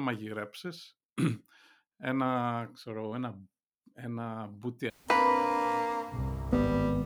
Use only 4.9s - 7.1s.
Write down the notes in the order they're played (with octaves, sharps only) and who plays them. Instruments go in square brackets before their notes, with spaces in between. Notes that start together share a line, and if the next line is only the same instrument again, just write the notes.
[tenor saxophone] A#3 [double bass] C4 D4 [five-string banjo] B4
[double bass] G1 C2
[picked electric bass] G#1 B3 [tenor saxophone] G3